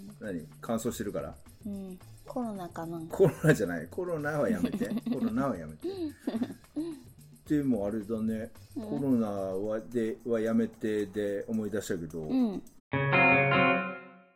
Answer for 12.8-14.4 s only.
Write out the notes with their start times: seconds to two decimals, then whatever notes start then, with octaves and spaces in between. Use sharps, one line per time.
12.93 C#3
13.13 F#3 C4 F4
13.32 C#3
13.51 F#3 C4 F4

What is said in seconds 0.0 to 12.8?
何？乾燥してるから？うん。コロナかなんか。コロナじゃない。コロナはやめて。コロナはやめて。でもあれだね、コロナはではやめてで思い出したけど、うん。